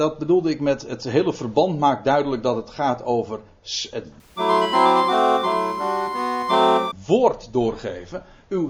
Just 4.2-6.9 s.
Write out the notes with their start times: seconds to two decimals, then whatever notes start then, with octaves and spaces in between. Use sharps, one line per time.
4.37 F#3 A3 E4 D6
4.49 C6
4.61 B5
4.73 F#3 C4 E4 C6
4.85 D6
4.95 C6
5.08 A3 C4 F#4 D6
5.43 F#3 A3 E4 C6
5.79 G3 D4 F#4
6.14 B3 F#4
6.49 F#3 A3 C4 D6